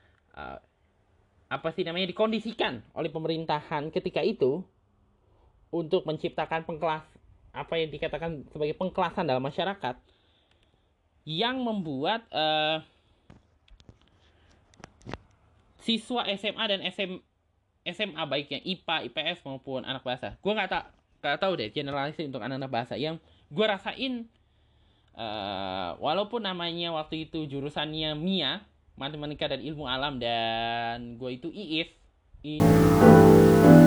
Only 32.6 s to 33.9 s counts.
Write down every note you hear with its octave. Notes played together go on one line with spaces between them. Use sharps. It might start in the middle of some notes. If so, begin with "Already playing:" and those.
Already playing: A1 G2 E3 A3
G2 E3 A3 G4 B4
E3 B3 D4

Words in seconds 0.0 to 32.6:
uh, apa sih namanya dikondisikan oleh pemerintahan ketika itu untuk menciptakan pengkelas apa yang dikatakan sebagai pengkelasan dalam masyarakat yang membuat uh, siswa SMA dan SM, SMA baik yang IPA, IPS maupun anak bahasa. Gue nggak tak nggak tahu deh generalisasi untuk anak-anak bahasa yang gue rasain uh, walaupun namanya waktu itu jurusannya MIA matematika dan ilmu alam dan gue itu IIF